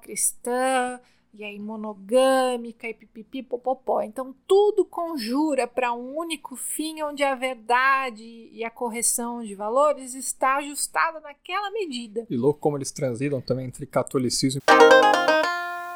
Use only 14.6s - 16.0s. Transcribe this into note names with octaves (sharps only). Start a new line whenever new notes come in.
D#3 G3 C4 D#4 G4
A#4
C5
G#4
F4
D#4
F4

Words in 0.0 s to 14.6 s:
cristã, e aí monogâmica e pipipi popopó. Então tudo conjura para um único fim onde a verdade e a correção de valores está ajustada naquela medida. E louco como eles transitam também entre catolicismo